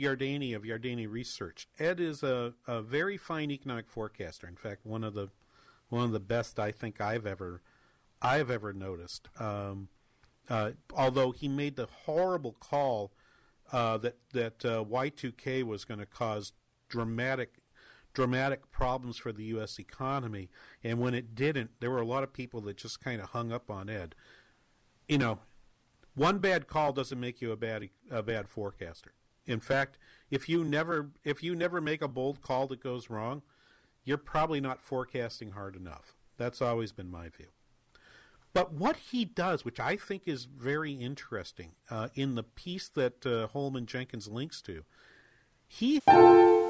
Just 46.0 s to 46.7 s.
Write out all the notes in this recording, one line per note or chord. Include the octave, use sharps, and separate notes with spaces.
F4 A4 G5 A5